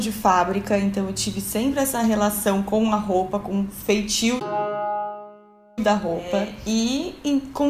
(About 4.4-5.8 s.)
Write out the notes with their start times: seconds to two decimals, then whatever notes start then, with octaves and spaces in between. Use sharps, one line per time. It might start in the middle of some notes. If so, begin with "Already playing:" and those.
4.41 G#3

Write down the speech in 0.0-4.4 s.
de fábrica, então eu tive sempre essa relação com a roupa, com o feitio